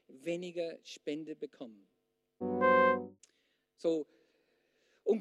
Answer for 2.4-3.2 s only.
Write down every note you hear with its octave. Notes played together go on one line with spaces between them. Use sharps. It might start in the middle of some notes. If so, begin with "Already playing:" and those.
Already playing: G2 F#3 B3
C5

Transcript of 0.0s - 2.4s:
weniger Spende bekommen.